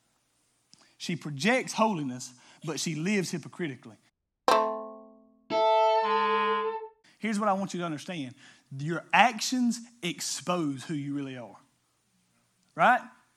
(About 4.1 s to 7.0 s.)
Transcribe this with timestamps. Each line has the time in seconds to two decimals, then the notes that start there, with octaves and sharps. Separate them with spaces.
4.48 A3 C4
5.52 A4 E5
6.04 G#3